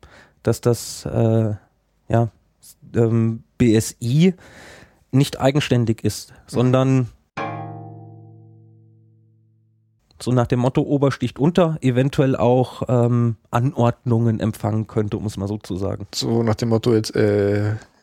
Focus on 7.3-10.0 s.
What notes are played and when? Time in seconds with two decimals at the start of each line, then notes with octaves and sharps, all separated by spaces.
7.37 A2 D#3 F4 G4 A#4 G#5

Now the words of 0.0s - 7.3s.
dass das äh, ja, ähm, BSI nicht eigenständig ist, sondern